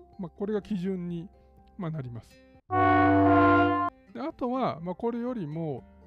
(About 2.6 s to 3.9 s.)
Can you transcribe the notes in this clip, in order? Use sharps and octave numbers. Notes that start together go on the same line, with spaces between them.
G2 F#4
F4